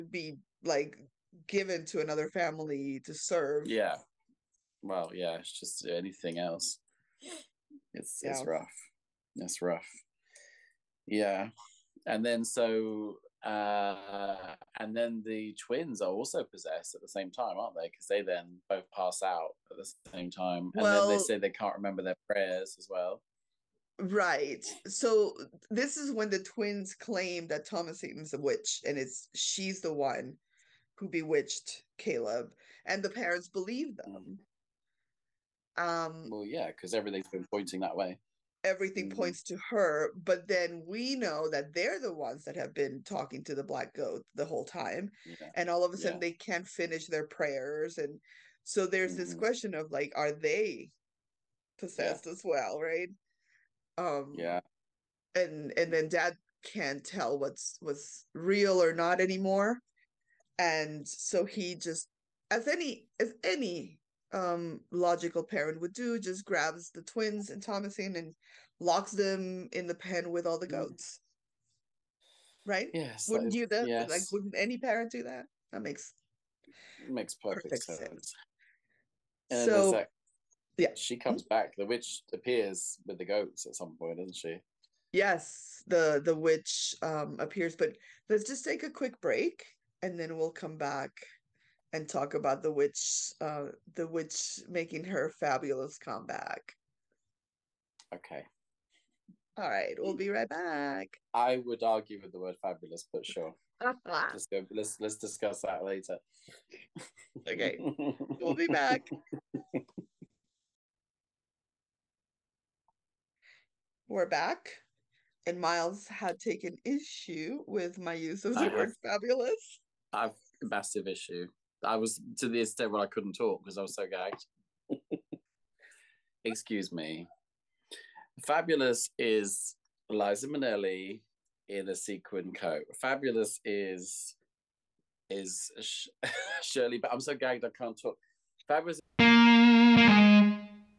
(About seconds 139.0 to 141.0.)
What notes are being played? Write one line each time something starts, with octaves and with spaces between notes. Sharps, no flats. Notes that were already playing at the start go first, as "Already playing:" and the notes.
A#3
A#3
G#3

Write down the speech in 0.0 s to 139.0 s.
be like given to another family to serve Yeah. Well, yeah, it's just anything else. It's Yeah. it's rough. It's rough. Yeah. And then so uh and then the twins are also possessed at the same time, aren't they? Because they then both pass out at the same time. And then they say they can't remember their prayers as well. right so this is when the twins claim that Thomas is a witch and it's she's the one who bewitched caleb and the parents believe them um Well, yeah, because everything's been pointing that way. Everything Mm. points to her but then we know that they're the ones that have been talking to the black goat the whole time Yeah. and all of a sudden Yeah. they can't finish their prayers and so there's this Mhm. question of like are they possessed as well right um Yeah. and and then dad can't tell what's what's real or not anymore and so he just as any as any um logical parent would do just grabs the twins and thomasine and locks them in the pen with all the Mm. goats right Yes. wouldn't you that yes. like wouldn't any parent do that that makes makes perfect, perfect sense. sense. And then so that yeah she comes back. The witch appears with the goats at some point, doesn't she? Yes, the the witch um appears, but let's just take a quick break and then we'll come back and talk about the witch uh the witch making her fabulous comeback. Okay. All right, we'll be right back. I would argue with the word fabulous, but sure. Let's go. Let's let's discuss that later. Okay, we'll be back. We're back. And Myles had taken issue with my use of the I word have. fabulous. I've a massive issue. I was to the extent where I couldn't talk because I was so gagged. Excuse me. Fabulous is Liza Minnelli in a sequin coat. Fabulous is is Sh- Shirley, but I'm so gagged I can't talk. Fabulous